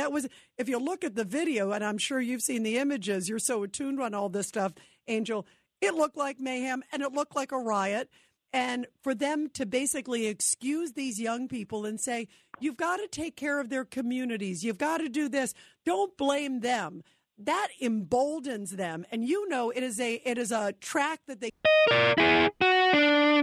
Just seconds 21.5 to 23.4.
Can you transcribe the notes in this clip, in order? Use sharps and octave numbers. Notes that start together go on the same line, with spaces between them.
D#5
A#4 D5
E4 G#4
F#4
D4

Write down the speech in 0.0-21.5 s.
That was, if you look at the video, and I'm sure you've seen the images, you're so attuned on all this stuff, Angel it looked like mayhem and it looked like a riot. And for them to basically excuse these young people and say, you've got to take care of their communities. You've got to do this. Don't blame them. that emboldens them and you know it is a it is a track that they